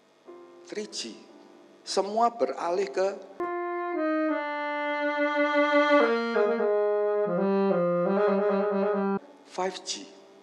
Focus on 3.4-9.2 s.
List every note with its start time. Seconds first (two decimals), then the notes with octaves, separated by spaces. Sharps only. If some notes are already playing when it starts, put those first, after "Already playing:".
Already playing: F4
3.95 D#4
4.29 D4
6.01 A#3
6.35 G#3
6.47 A#3
6.59 G#3
7.27 F3
7.38 G3
7.71 F3
8.06 G3
8.17 G#3
8.28 G3
8.39 G#3
8.50 G3
8.60 G#3
8.71 G3
8.83 G#3
8.93 G3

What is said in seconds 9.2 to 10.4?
5G.